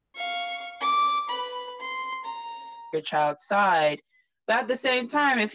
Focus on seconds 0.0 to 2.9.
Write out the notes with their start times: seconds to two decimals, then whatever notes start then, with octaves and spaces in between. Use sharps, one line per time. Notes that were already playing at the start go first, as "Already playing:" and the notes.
0.16 F5 C#6
0.81 D6
1.29 B4 B5
1.80 C6
2.25 A#5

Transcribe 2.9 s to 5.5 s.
your child's side but at the same time if